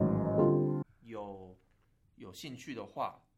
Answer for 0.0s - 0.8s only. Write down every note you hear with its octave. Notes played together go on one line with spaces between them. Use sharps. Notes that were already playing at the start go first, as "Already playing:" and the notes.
Already playing: A1 G#2 D#3 F#3
D3 G3 C4 F4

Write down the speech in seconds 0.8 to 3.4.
有有兴趣的话，